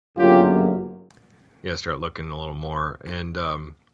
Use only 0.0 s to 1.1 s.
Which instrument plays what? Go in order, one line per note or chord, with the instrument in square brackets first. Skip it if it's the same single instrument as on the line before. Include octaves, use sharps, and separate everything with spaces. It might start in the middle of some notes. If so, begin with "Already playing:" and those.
[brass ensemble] G1 F#2 C#3 F#3 A#3 F4 G4